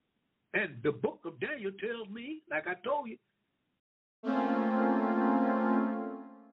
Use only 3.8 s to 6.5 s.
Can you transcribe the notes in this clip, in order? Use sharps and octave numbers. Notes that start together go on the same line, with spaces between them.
A3 A#3 C4 C#4 F4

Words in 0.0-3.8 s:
And the book of Daniel tells me, like I told you,